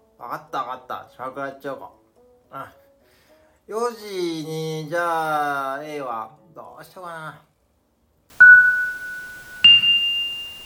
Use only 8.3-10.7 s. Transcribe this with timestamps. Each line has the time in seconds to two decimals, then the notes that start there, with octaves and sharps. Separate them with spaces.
8.40 F#6
9.64 F7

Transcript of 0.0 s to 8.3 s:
わかったわかった。しくらっちゃおうか。うん。4時にじゃあええわ。どうしようかな。